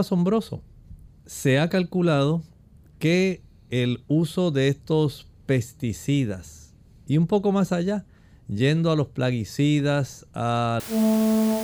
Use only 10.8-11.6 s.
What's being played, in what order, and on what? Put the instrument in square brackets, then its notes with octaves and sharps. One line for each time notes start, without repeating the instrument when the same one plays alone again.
[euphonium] A3